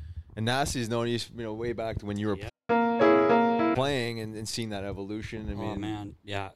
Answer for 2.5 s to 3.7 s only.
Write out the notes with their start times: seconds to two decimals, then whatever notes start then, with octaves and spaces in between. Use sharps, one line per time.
2.69 A#3
2.99 E4 G#4 C#5
3.29 A#3
3.59 E4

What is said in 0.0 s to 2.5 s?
And Nasty's known you, you know, way back to when you were Yeah.